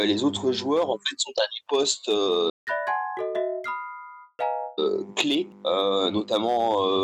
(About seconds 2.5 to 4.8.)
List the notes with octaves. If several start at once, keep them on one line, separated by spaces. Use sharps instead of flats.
D5 E5 B5 F#6 A6 A#6
F#5 G#5 A5 C6 G#6
F#4 A4 D#5
F#4 D#5 E5
B5 D#6 F6 C7
B4 D#5 F5 G#5 A#5